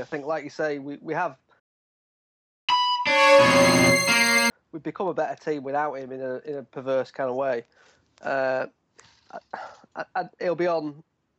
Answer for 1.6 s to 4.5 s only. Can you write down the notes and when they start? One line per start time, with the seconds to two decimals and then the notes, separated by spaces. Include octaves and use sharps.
2.70 B5
3.07 D4 C#5
3.40 F2 B2 C7
4.09 A#3